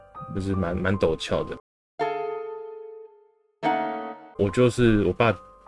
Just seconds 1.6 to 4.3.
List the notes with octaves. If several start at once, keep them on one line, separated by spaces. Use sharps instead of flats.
G#4 A4 F5
A3 A#3 C#4 D#4 E5 F#5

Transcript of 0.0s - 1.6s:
就是蛮蛮陡峭的。